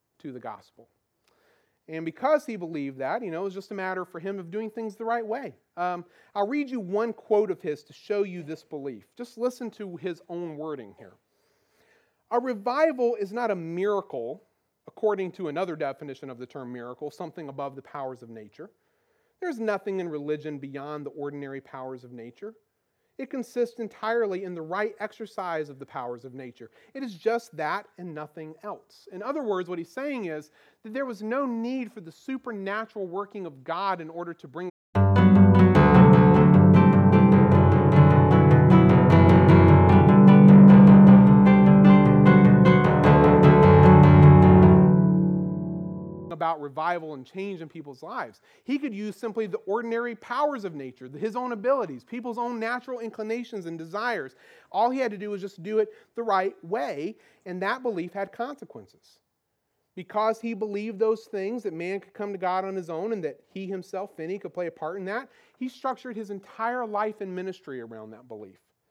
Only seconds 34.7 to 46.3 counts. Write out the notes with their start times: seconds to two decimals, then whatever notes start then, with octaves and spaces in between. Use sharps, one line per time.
34.95 G2
35.16 F#3 B3
35.35 G2
35.54 F#3 B3
35.75 D2
35.94 C3 F#3 A3
36.13 D2
36.34 C3 F#3 A3
36.54 G2
36.73 E3 A3 C4 G4
36.93 G2
37.12 E3 A3 C4 G4
37.32 F#1
37.51 F#2 D3
37.72 F#1
37.92 F#2 D3
38.10 B2
38.31 F#3 B3 E4
38.51 B2
38.70 F#3 B3 E4
38.89 F#1
39.10 F#2 E3
39.29 F#1
39.48 F#2 E3
39.68 D3
39.89 G3 B3
40.08 D3
40.27 G3 B3
40.48 E1
40.68 D2 C3 G3 B3
40.87 E1
41.07 D2 C3 G3 B3
41.27 D3
41.45 G3 D4 G4 C5
41.66 D3
41.84 G3 D4 G4 C5
42.05 B2
42.25 F#3 B3 F#4 C5
42.44 B2
42.65 F#3 B3 F#4 C5
42.84 E1
43.03 D2 D3 A3
43.24 E1
43.43 D2 D3 A3
43.63 F#2
43.83 D3 F#3
44.03 F#2
44.22 D3 F#3
44.42 A1
44.62 E3